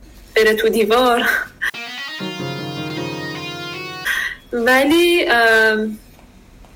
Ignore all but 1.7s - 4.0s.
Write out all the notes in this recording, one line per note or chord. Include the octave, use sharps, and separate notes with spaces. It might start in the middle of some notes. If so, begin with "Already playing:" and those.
A#3
B3
C#4
D#4
D#3 F#3 F4
C#3 F3
D#3
D#3
F4
C#3 F3 D#4
F4
F#4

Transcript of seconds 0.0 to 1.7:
بره تو دیوار.